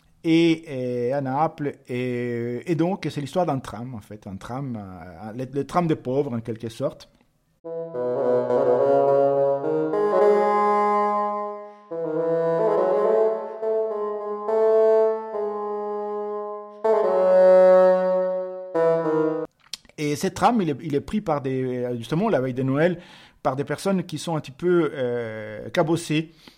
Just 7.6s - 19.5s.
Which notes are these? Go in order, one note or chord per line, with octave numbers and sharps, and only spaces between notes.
E3
B2
C#3
B2
B2
C#3
B2
C#3
C#3
C#3
D#3
G#3
F#3
G#3
E3
D#3
E3
A3
G#3
F#3
G#3
A3
A3
G#3
G#3
A3
G#3
A3
G#3
F#3
E3
D#3